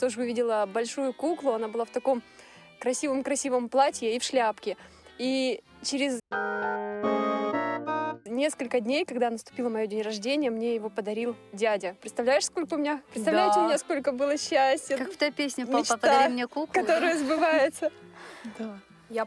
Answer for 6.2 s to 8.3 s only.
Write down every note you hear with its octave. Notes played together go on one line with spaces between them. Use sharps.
G#3 A#4 B4 G5 D#6 G6
F#5 A5
A3 C#4 G#4 C5 D#5 C#6
A#2 D4 C#5 E5 A#5
A#2 D#4 D#6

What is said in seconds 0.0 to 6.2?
тоже увидела большую куклу. Она была в таком красивом-красивом платье и в шляпке. И через